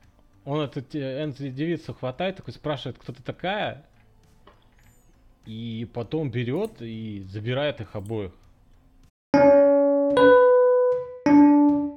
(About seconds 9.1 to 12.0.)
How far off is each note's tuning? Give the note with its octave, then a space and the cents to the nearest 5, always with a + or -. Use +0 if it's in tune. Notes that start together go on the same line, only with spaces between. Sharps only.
C#4 +35
B4 +15
D4 -15